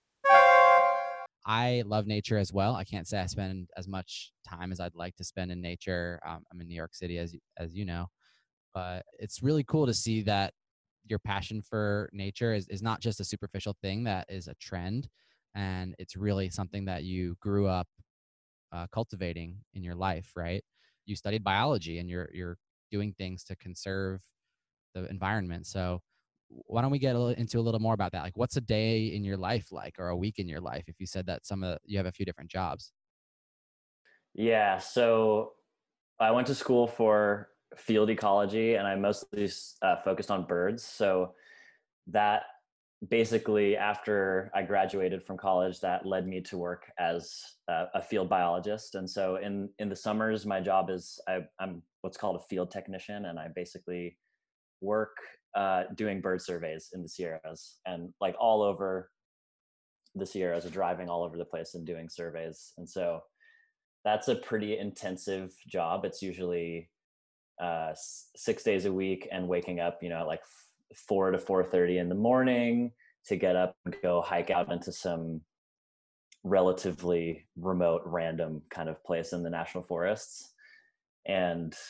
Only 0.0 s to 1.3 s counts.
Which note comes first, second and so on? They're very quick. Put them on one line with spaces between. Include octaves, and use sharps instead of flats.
C#5 G5 F5 C5